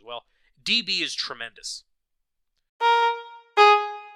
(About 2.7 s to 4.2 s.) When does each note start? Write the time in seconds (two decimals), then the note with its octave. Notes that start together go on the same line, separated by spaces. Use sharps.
2.82 A#4
3.57 G#4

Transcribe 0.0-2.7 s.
as well. DB is tremendous.